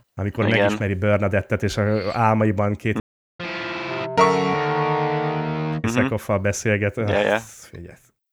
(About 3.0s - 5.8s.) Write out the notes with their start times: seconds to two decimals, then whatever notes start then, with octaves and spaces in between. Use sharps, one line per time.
3.40 F3 E4
3.87 C3
4.17 F#2 D3 A#4 E5 C#6
4.54 D#2